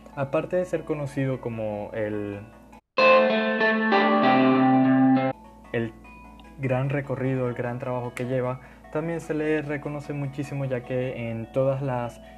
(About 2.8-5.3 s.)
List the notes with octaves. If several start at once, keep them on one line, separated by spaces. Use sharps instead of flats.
A3 C5
A3
A3 A4
D4 G4
C3 G4
C3
C3
C4